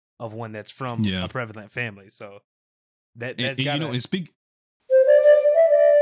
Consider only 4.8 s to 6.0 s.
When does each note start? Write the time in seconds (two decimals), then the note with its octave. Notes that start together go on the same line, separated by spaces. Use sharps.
4.91 C5
5.07 D5
5.23 D5
5.55 E5
5.70 D5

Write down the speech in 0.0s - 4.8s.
of one that's from Yeah. a prevalent family. So that that's got you know and speak